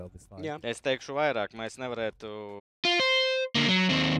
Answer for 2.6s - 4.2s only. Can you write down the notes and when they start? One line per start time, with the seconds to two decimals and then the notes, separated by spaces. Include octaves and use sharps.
2.85 F4
2.99 C5
3.55 D3 A#3
3.68 F#3
3.89 D#2 C4